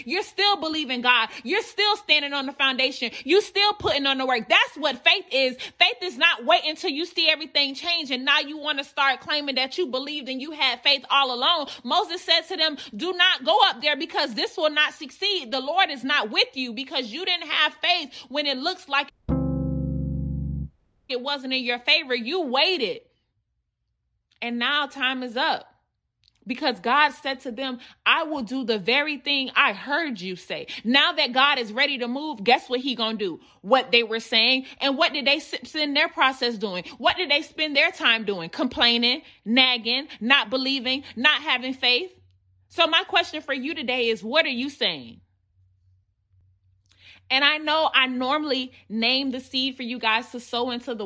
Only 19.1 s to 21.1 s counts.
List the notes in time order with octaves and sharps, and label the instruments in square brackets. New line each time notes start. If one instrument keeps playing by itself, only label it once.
[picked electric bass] C#2 E3 C4